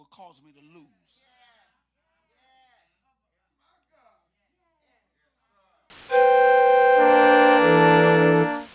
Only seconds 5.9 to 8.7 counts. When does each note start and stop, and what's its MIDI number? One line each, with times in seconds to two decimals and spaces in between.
6.11 8.30 71
6.11 7.57 72
6.11 7.57 79
6.98 8.61 58
6.98 8.61 62
7.61 8.43 52
7.61 8.43 69